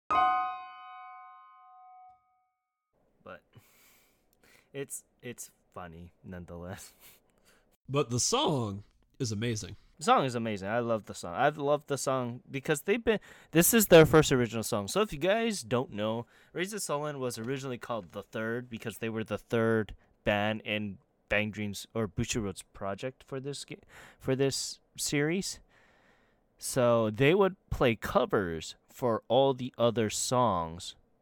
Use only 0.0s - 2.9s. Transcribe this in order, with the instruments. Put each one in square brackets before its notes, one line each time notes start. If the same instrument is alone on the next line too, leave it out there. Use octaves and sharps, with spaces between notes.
[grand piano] F#5 C6 D#6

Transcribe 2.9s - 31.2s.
but it's it's funny nonetheless. But the song is amazing. The song is amazing. I love the song. I've loved the song because they've been. This is their first original song. So if you guys don't know, Raise a Suilen was originally called the Third because they were the third band in Bang Dreams or Bushiroad's project for this for this series. So they would play covers for all the other songs,